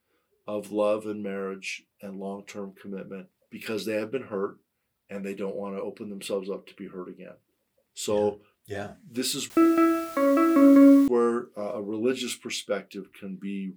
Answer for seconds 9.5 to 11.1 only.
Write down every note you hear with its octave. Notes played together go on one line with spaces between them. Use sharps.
E4
E4
C#4
E4
C#4
C#4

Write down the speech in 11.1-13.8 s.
where uh, a religious perspective can be